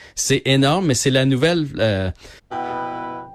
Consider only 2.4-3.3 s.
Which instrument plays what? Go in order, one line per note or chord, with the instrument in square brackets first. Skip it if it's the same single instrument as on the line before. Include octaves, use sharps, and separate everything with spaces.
[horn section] B2 B3 E4 B4 [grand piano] G5
[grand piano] G5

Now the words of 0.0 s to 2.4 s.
C'est énorme, mais c'est la nouvelle... Euh,